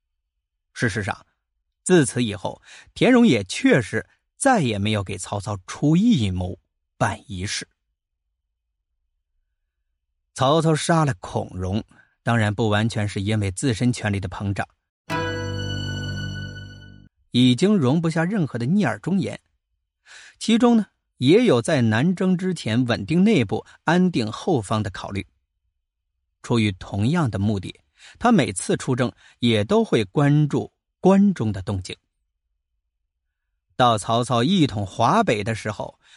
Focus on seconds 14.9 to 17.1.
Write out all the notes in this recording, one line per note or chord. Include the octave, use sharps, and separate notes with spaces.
G1 E4 B4 F#6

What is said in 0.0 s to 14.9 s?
事实上，自此以后，田荣也确实再也没有给曹操出一谋办一事。曹操杀了孔融。当然不完全是因为自身权力的膨胀，